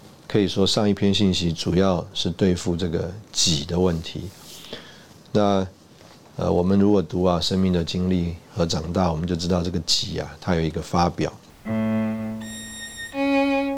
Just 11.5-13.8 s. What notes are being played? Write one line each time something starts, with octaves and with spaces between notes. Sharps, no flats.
A2
A#6
C#4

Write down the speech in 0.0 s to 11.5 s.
可以说上一篇信息主要是对付这个己的问题。那呃，我们如果读啊生命的经历和长大，我们就知道这个己啊，它有一个发表。